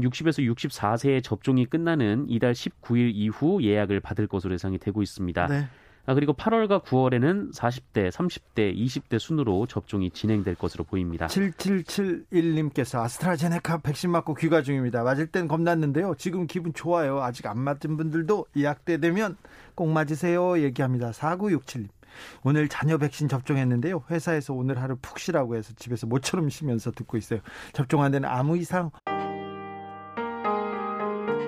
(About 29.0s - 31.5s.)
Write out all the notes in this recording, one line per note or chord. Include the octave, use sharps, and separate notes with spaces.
G2 D#3 G4
A#3 A#4
G#3 G#4
G4
G#3 G#4
D3 A#3 A#4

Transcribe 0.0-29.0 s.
60에서 64세의 접종이 끝나는 이달 19일 이후 예약을 받을 것으로 예상이 되고 있습니다. 네. 아, 그리고 8월과 9월에는 40대, 30대, 20대 순으로 접종이 진행될 것으로 보입니다. 7771님께서 아스트라제네카 백신 맞고 귀가 중입니다. 맞을 땐 겁났는데요. 지금 기분 좋아요. 아직 안 맞은 분들도 예약돼 되면 꼭 맞으세요. 얘기합니다. 4967님. 오늘 자녀 백신 접종했는데요. 회사에서 오늘 하루 푹 쉬라고 해서 집에서 모처럼 쉬면서 듣고 있어요. 접종한 데는 아무 이상